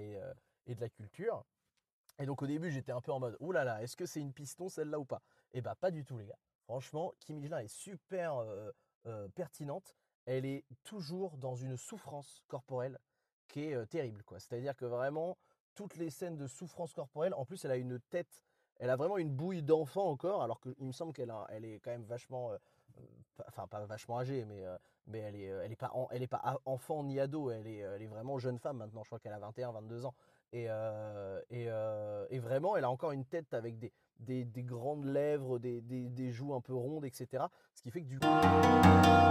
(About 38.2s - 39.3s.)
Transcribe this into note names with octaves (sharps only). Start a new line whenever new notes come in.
D#3 F4
F#2
B3
F#2
F4